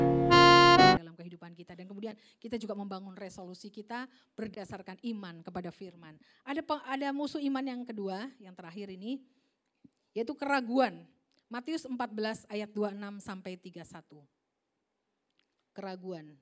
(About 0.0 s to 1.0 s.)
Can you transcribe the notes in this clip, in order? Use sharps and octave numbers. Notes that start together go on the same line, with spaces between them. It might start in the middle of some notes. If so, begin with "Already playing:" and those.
Already playing: C#3 F3 A#3
C#3 F3 A#3 F4
D3 G3 B3 F#4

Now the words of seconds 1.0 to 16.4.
dalam kehidupan kita dan kemudian kita juga membangun resolusi kita berdasarkan iman kepada firman. Ada ada musuh iman yang kedua, yang terakhir ini yaitu keraguan. Matius 14 ayat 26 sampai 31. Keraguan,